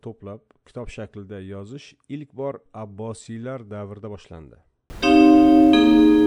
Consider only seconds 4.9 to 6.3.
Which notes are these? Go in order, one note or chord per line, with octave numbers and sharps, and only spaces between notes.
C4 D#4 G4 C#5 F5
A#3 D#4 G#4